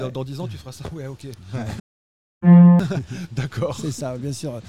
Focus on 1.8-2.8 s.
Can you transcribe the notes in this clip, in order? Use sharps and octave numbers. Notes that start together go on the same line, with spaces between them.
F3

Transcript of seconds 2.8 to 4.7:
D'accord. C'est ça, bien sûr.